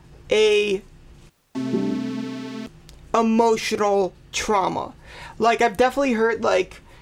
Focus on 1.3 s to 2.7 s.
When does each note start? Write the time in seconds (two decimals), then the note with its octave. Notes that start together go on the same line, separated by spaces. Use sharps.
1.55 C3 A3
1.73 G3 D4
1.89 C3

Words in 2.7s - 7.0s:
emotional trauma. Like I've definitely heard like,